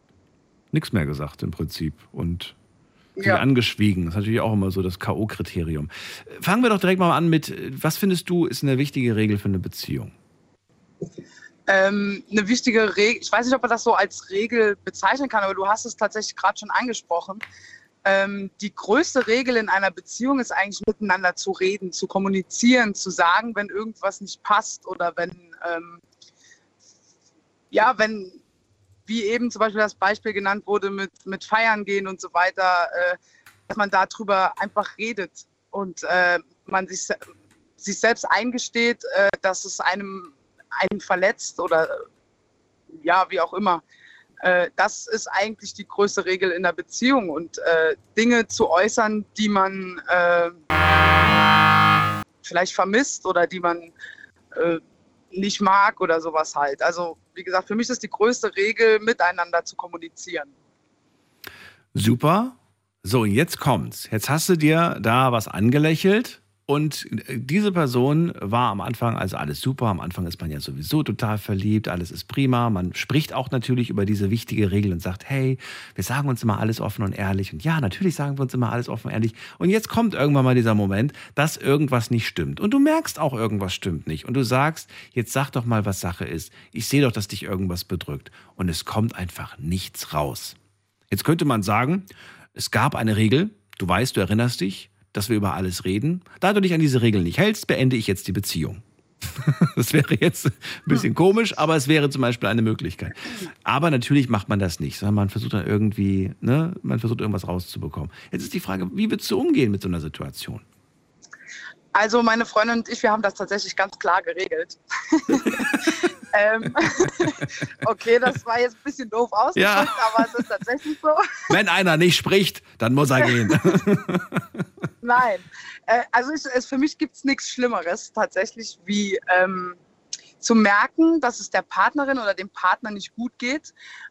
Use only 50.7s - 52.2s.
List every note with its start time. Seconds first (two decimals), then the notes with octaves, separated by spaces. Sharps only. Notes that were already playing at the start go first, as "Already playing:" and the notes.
Already playing: F2 D#3
50.87 G4
51.22 G#2 D#3 D#4